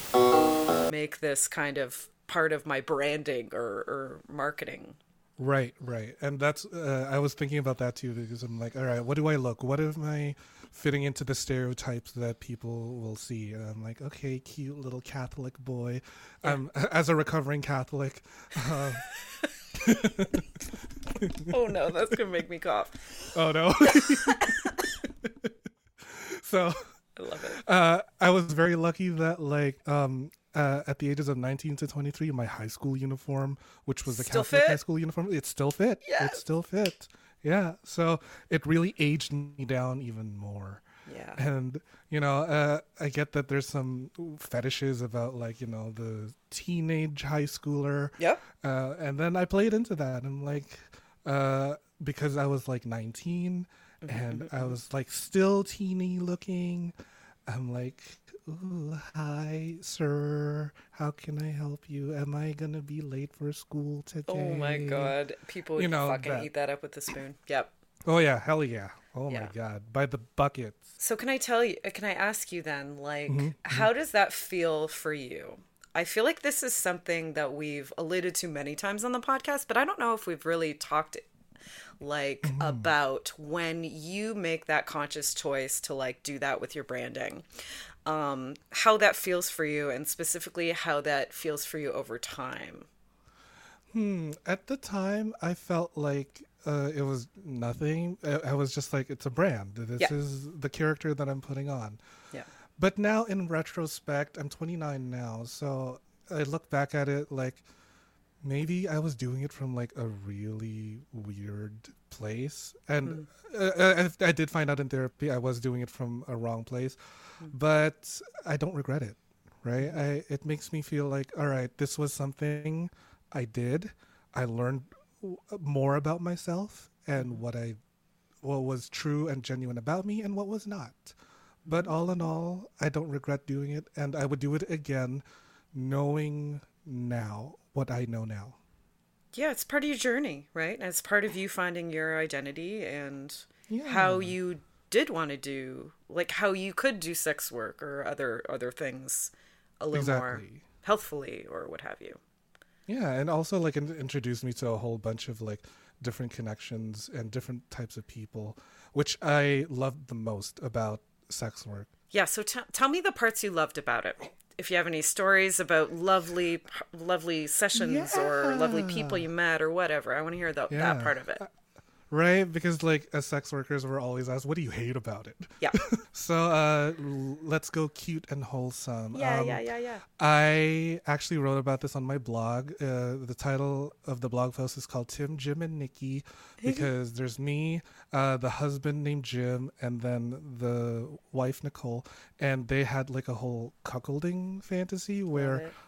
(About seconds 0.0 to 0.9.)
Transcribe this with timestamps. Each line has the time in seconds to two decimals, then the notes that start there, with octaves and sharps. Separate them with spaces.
0.14 B2
0.32 D#3
0.69 E2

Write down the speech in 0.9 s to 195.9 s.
make this kind of part of my branding or, or marketing? Right, right. And that's, uh, I was thinking about that too because I'm like, all right, what do I look? What am I fitting into the stereotypes that people will see? And I'm like, okay, cute little Catholic boy. Um, as a recovering Catholic, um, Oh no, that's gonna make me cough. oh no. so, I love it. uh, I was very lucky that like um uh, at the ages of 19 to 23 my high school uniform which was the Still Catholic fit? high school uniform it still fit Yes. it still fit yeah so it really aged me down even more Yeah. and you know uh, i get that there's some fetishes about like you know the teenage high schooler Yeah. uh, and then I played into that. I'm like, uh, because I was like 19 and I was like still teeny looking. I'm like, Ooh, hi, sir. How can I help you? Am I gonna be late for school today? Oh my god, people would You know, fucking that- eat that up with a spoon. Yep. Oh yeah, hell yeah. Oh Yeah. my god, by the buckets. So can I tell you? Can I ask you then? Like, Mm-hmm, how does that feel for you? I feel like this is something that we've alluded to many times on the podcast, but I don't know if we've really talked like Mm-hmm. about when you make that conscious choice to like do that with your branding. Um, how that feels for you, and specifically how that feels for you over time. Hmm, At the time, I felt like uh, it was nothing. I, I was just like, it's a brand. This Yeah. is the character that I'm putting on. Yeah. But now, in retrospect, I'm 29 now, so I look back at it like maybe I was doing it from like a really weird place, and uh, I, I did find out in therapy I was doing it from a wrong place, mm. but I don't regret it. Right? Mm. I it makes me feel like all right, this was something I did. I learned more about myself and what I what was true and genuine about me and what was not. But all in all, I don't regret doing it, and I would do it again, knowing now what I know now. Yeah, it's part of your journey, right? And it's part of you finding your identity and how you did want to do, like how you could do sex work or other other things a little more healthfully or what have you. Yeah, and also like in- introduced me to a whole bunch of like different connections and different types of people, which I loved the most about sex work. Yeah, so t- tell me the parts you loved about it. If you have any stories about lovely, lovely sessions or lovely people you met or whatever, I want to hear tho- that part of it. Right? Because like as sex workers, we're always asked, "What do you hate about it?" Yeah, So uh, let's go cute and wholesome. yeah, Um, yeah, yeah, yeah. I actually wrote about this on my blog. Uh, the title of the blog post is called Tim, Jim, and Nikki because there's me, uh, the husband named Jim, and then the wife Nicole, and they had like a whole cuckolding fantasy where.